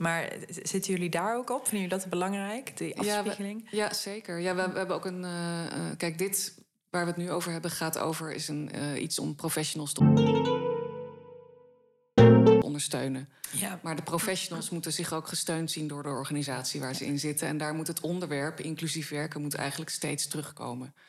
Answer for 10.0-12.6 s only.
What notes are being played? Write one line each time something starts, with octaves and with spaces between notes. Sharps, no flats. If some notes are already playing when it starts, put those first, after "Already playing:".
Already playing: G2 D3 F3 A3 C4 A4
A#4
A4
A#4
B4
A#2 F#3 A3 C4 A#4
A4